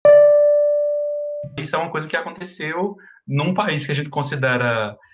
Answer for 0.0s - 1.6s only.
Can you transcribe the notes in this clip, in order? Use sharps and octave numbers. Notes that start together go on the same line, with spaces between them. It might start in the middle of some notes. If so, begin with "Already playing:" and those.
D5